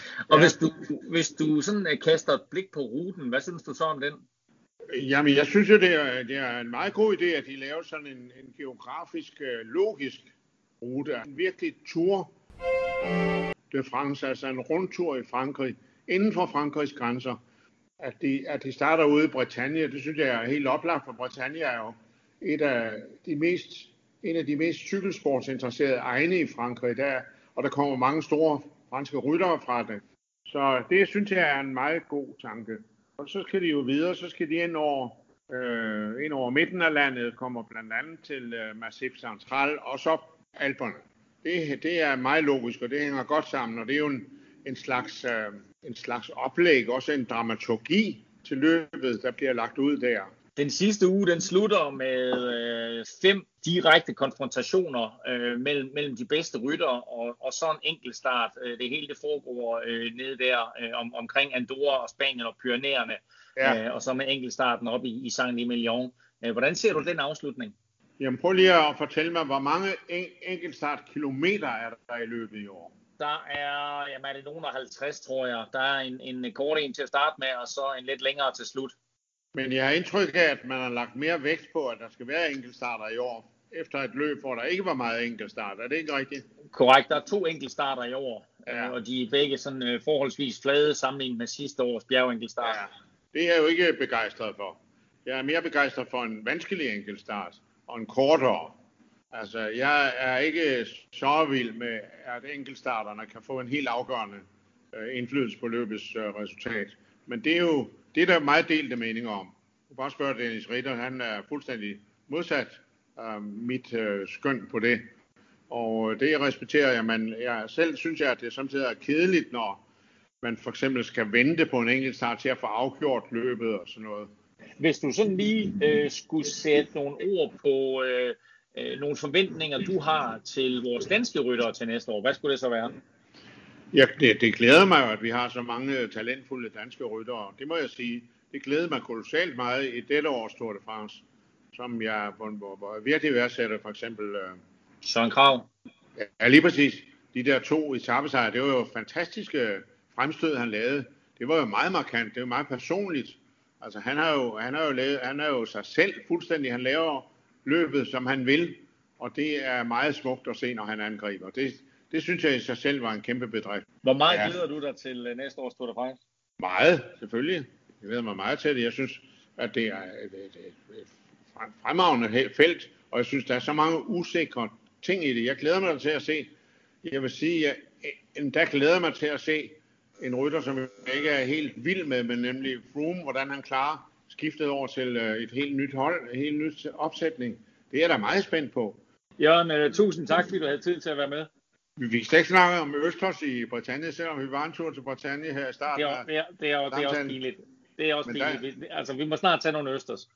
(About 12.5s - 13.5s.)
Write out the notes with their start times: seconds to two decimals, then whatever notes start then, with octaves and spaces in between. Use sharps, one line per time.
12.61 C5 F5
13.01 F3 D4 G4 A4 C#5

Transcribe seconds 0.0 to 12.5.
Og ja. hvis, du, hvis du sådan uh, kaster et blik på ruten, hvad synes du så om den? Jamen, jeg synes jo, det er, det er en meget god idé, at de laver sådan en, en geografisk, uh, logisk rute. En virkelig Tour